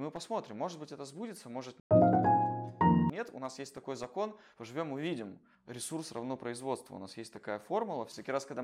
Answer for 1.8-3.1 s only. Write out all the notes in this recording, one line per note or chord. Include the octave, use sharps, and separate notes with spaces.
A#2 F#3 C4 D#4 D#5
F5
F#5
G#5
F2 D#3 A#3 A#5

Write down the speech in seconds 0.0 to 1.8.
мы посмотрим, может быть это сбудется, может